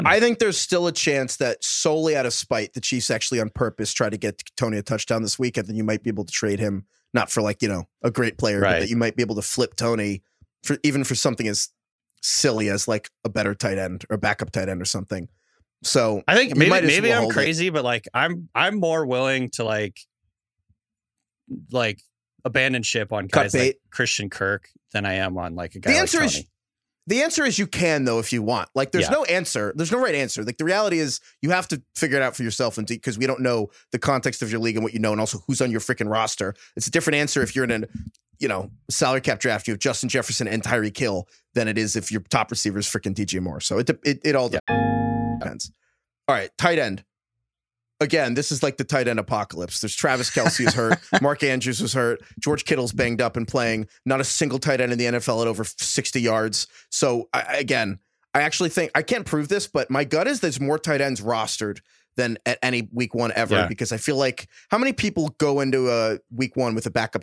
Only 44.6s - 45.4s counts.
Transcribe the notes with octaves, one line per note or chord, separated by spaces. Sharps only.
G#1 A#3 G#5 A6